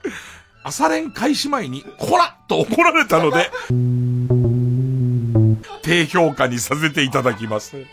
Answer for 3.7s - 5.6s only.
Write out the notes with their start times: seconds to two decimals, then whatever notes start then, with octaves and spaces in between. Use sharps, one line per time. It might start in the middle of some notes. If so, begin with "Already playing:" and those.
Already playing: B2
4.30 B2
4.44 A#2
4.54 B2
4.77 C3
5.00 B2
5.18 A#2
5.35 A2